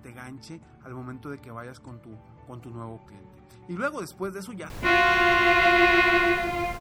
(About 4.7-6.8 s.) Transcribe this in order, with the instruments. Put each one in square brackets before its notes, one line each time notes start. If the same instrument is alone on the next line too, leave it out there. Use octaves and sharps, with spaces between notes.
[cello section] F4 [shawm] F#4